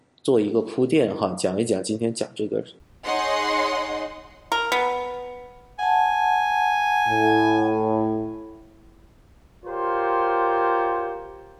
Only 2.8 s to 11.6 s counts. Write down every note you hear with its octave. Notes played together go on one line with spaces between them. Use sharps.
D#4 G#4 C#5 D#5 F#5 C6
A#4
B3
F#5 G#5 A5
A2
F4 G4 A#4 C5 C#5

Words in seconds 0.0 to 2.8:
做一个铺垫哈，讲一讲今天讲这个